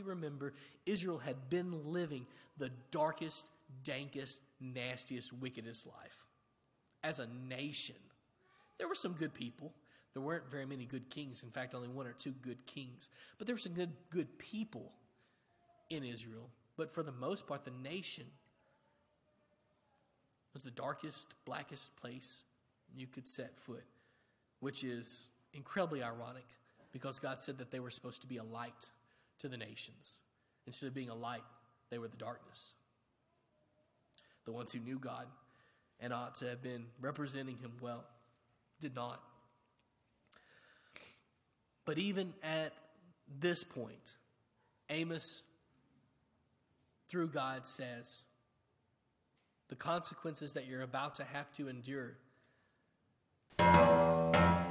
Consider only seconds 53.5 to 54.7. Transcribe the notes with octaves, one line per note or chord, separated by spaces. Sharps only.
F2
E2
F2